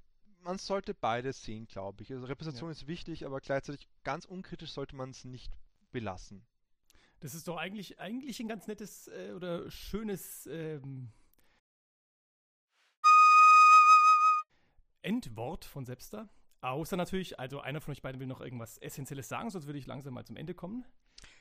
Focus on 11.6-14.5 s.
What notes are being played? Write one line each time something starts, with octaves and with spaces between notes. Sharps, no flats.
D#6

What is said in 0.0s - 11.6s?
man sollte beides sehen, glaube ich. Also Repräsentation ja. ist wichtig, aber gleichzeitig ganz unkritisch sollte man es nicht belassen. Das ist doch eigentlich, eigentlich ein ganz nettes äh, oder schönes ähm,